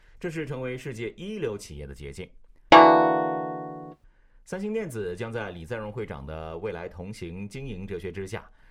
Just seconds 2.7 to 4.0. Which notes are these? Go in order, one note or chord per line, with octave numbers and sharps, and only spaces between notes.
D3 E3 A#3 F#4